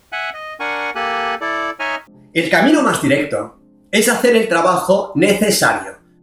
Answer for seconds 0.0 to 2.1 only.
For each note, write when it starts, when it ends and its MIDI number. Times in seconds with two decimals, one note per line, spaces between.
0.12 0.30 76
0.12 0.30 78
0.12 0.30 80
0.12 0.30 90
0.34 0.54 75
0.60 0.90 62
0.60 0.90 70
0.60 0.90 78
0.60 0.90 80
0.60 0.90 85
0.95 1.35 58
0.95 1.35 67
0.95 1.35 69
0.95 1.35 80
0.95 1.35 90
1.41 1.70 64
1.41 1.70 69
1.41 1.70 74
1.80 1.96 63
1.80 1.96 73
1.80 1.96 75
1.80 1.96 76
1.80 1.96 80
1.80 1.96 89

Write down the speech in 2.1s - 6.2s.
El camino más directo es hacer el trabajo necesario,